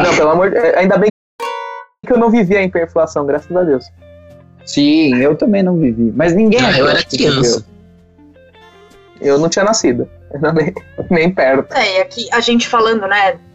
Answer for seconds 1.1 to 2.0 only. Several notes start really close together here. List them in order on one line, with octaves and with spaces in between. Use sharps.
A#4 C#5 B4